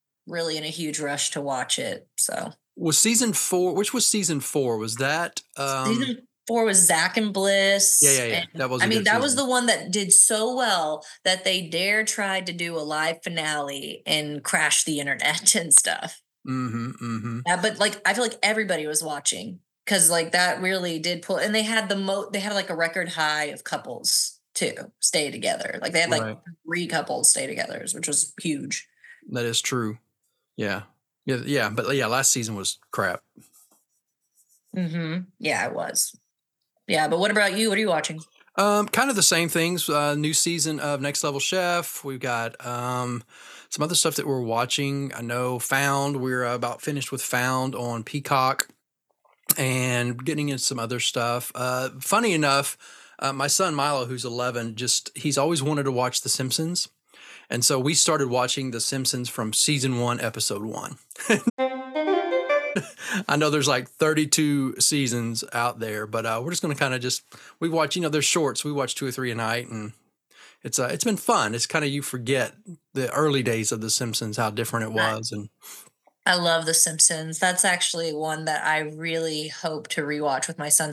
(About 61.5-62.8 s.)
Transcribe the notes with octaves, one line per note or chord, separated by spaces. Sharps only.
C4
D#4
G4
F4
C5
D5